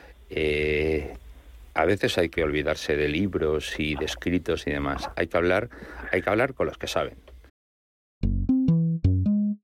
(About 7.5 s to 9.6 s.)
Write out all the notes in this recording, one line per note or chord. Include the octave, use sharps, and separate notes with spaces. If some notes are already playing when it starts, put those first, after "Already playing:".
F#1
C4
E3
F#2
G#3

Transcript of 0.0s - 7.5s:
eh, a veces hay que olvidarse de libros y de escritos y demás. Hay que hablar, hay que hablar con los que saben.